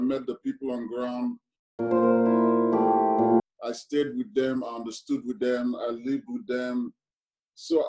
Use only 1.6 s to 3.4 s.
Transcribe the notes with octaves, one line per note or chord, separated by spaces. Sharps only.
A#2 A#4
C5
A#4
E4
A3 G4
A#2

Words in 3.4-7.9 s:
I stayed with them, I understood with them, I lived with them. So